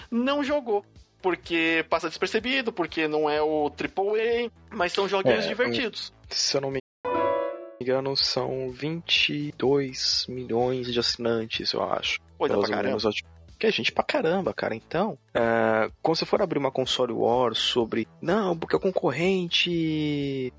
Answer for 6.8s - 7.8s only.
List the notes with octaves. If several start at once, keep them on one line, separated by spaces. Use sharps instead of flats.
E4 F4 B4 C#5 D5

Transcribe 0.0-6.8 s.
não jogou. Porque passa despercebido, porque não é o AAA, mas são joguinhos é, divertidos. Se eu não me